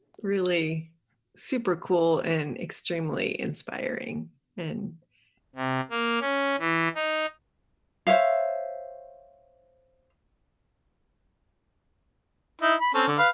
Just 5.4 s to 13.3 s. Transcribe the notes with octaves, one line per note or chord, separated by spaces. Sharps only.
C3
A#3
C#4
E3
D#4
C5 C#5 E5 F5
D#4 E4
B5
C4 C#4 A4
D3
B4 F5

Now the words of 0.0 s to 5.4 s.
really super cool and extremely inspiring. And